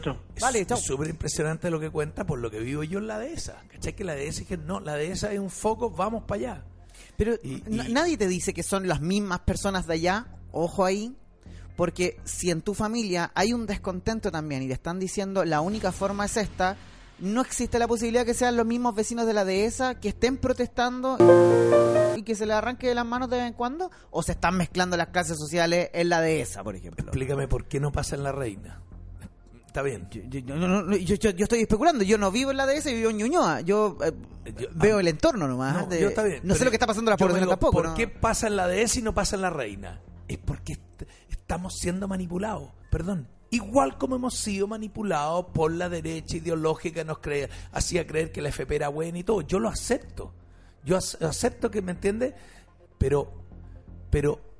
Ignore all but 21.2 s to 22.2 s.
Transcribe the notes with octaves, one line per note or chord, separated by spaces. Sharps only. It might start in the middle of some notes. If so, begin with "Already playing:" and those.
Already playing: A#2 F3 D5
C5
A#4
D5
D#5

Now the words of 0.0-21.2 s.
Vale, Es- chao. Es súper impresionante lo que cuenta por lo que vivo yo en la dehesa. ¿Cachai? Que la dehesa dije, no, la dehesa es un foco, vamos para allá. Pero y- nadie te dice que son las mismas personas de allá, ojo ahí, porque si en tu familia hay un descontento también y te están diciendo la única forma es esta, no existe la posibilidad que sean los mismos vecinos de la dehesa que estén protestando